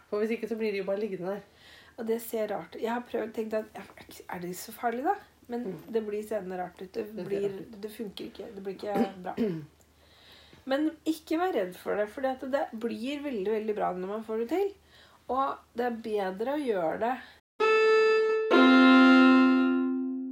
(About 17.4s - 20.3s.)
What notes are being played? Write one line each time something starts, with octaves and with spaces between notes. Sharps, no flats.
A4
C4 F4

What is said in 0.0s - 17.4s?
For hvis ikke så blir de jo bare liggende der. Og det ser rart ut. Jeg har prøvd tenkt at Er det så farlig, da? Men Mm. det blir seende rart ut. Det, Det blir, rart ut. det funker ikke. Det blir ikke bra. Men ikke vær redd for det, for det blir veldig veldig bra når man får det til. Og det er bedre å gjøre det